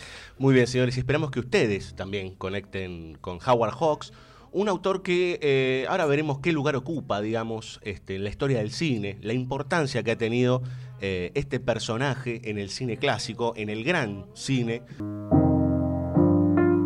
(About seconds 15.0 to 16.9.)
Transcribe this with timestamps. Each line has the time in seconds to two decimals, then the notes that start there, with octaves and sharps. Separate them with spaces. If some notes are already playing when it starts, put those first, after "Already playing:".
Already playing: G#2
15.31 F2 C3 D#3
16.15 G2 F3
16.57 F4